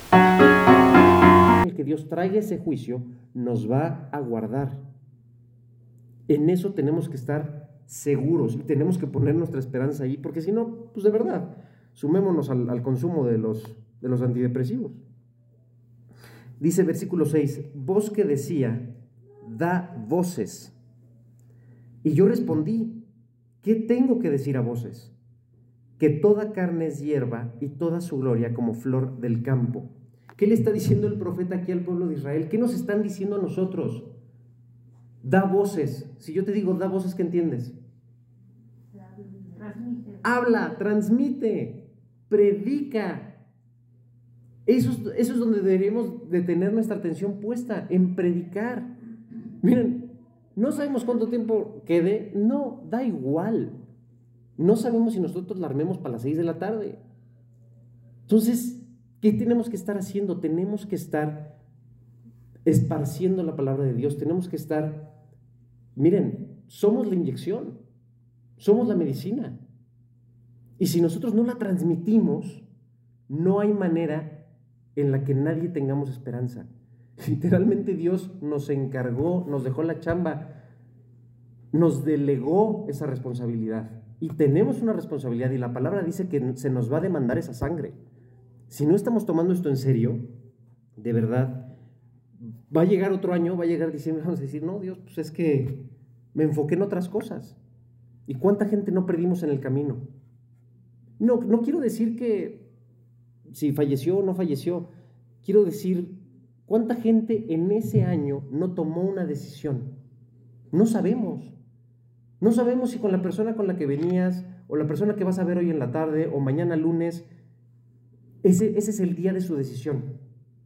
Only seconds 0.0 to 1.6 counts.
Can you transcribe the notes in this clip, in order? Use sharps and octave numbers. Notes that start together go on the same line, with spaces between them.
F#3 F#4
C#4 G#4
C3 F#4
F#2 F4
F#2 F4
A#3